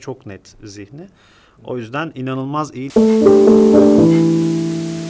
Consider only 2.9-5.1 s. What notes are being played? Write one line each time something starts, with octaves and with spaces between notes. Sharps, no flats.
A3
D4 G4
A3
D4 G4
E3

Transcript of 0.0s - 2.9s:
çok net zihni. O yüzden inanılmaz iyi